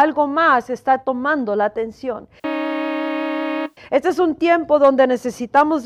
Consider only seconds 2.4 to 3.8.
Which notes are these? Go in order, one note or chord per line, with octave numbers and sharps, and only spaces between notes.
C#4 D#4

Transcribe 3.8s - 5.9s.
Este es un tiempo donde necesitamos